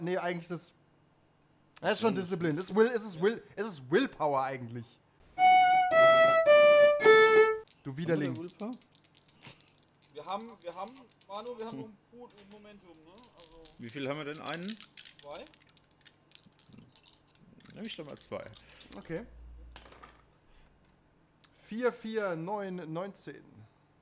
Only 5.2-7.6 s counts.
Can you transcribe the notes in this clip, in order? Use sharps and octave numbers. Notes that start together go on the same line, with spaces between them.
F#5
E5
D5
A4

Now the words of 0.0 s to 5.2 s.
Nee, eigentlich ist das. Das ist schon Discipline. Das ist Will, es ist Will, es ist Willpower eigentlich.